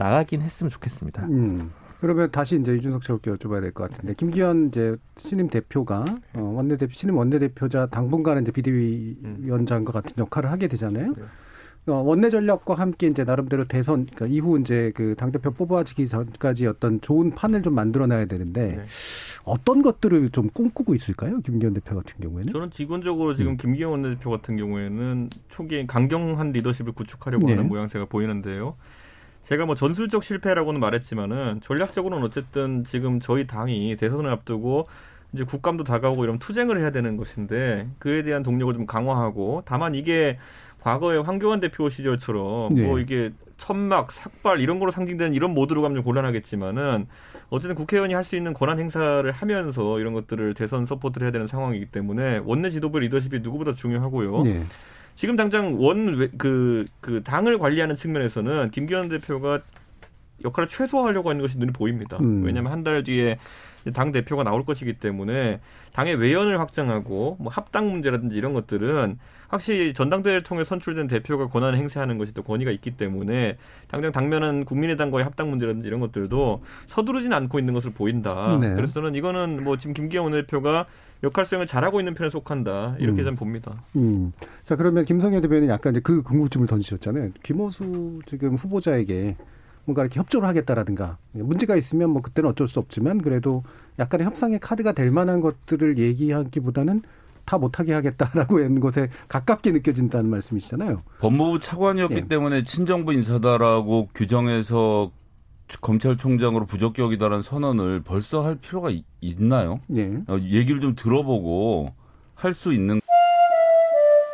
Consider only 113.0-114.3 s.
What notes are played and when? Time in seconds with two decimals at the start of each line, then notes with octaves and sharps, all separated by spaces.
113.09 F5
113.51 E5
113.93 D5